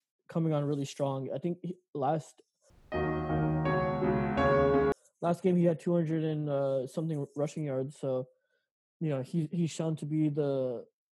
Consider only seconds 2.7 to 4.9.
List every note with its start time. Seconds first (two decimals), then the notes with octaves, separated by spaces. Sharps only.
2.92 D#2 D#3 F#3 A#3 D#4 D#5
3.29 D#2 D#3 F#3 A#3 D#4
3.64 C#2 B2 F#3 C#5
4.01 C#2 B2 F#3
4.36 D#2 C#3 G#3 C#4 C#5
4.74 C#3 G#3 C#4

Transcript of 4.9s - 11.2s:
last game he had 200 and uh, something rushing yards. So, you know, he he's shown to be the